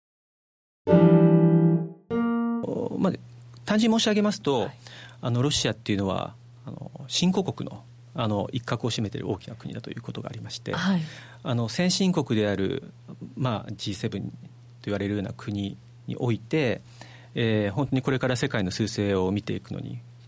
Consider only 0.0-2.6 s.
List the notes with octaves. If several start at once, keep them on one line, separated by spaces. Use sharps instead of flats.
E3 F3 G3 D4 A4
A#3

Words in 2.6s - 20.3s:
まあ単純に申し上げますと、はい、あのロシアっていうのはあの新興国のあの一角を占めている大きな国だということがありまして、はい、あの先進国である、まあ、G7 と 言われるような国において、えー、本当にこれから世界の趨勢を見ていくのに